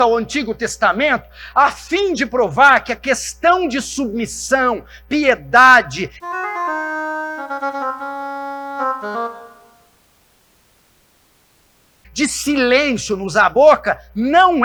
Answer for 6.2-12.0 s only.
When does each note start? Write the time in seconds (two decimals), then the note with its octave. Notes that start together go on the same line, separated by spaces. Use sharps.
6.22 F4
6.32 F#4
6.43 G#4
6.55 F4
6.67 D#4
7.37 C#4
7.49 C#4
7.61 C#4
7.73 C#4
7.81 C4
7.99 C#4
8.79 C4
9.02 G#3
9.14 A#3